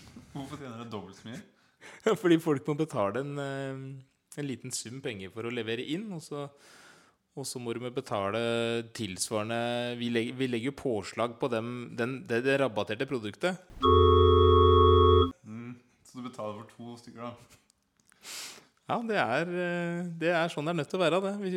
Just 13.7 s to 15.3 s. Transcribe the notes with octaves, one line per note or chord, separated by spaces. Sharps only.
F2 F#4 G#4 A4 C#6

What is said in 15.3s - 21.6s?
Mm, så du betaler for to stykker, da? Ja, det er, eh, det er sånn det er nødt til å være, det, hvis